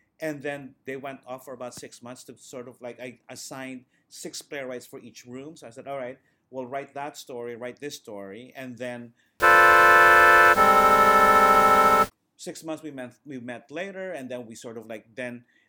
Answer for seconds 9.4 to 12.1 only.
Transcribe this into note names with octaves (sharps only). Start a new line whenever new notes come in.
F4 A4 B4 C5 D5
G3 G#3 C4 A4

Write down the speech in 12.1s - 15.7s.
six months we met we met later, and then we sort of like then